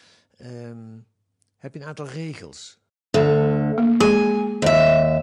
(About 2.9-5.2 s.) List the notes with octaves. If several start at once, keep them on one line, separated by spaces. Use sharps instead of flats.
D2 D3
A#3
G#3 G#4 G#5
D#2 E5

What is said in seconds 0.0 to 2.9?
Ehm, heb je een aantal regels.